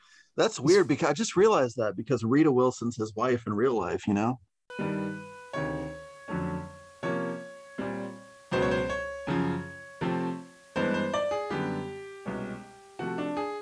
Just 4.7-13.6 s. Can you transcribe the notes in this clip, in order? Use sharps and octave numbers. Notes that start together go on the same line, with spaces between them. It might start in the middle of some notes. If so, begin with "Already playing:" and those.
Already playing: B4
G2 D#3 G3
D2 C3 D#3 C#5
F2 D3 F#3 A3 C#4
C3 F3 A#3 C#4 C#5
A#2 G3 C4
C#2 B2 F#3 B3 C5
C#5
C5
C#5
F#2 C#3 F3
C3 F3 A3 C4
G2 E3 G#3 B3 C5
C5
D5
G#4
F#2 D3 G3 B3 G4
C2 B2 G#3 C#4
C3 F3 A3 F#4
D4
G#4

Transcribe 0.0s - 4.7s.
That's weird because I just realized that because Rita Wilson's his wife in real life, you know?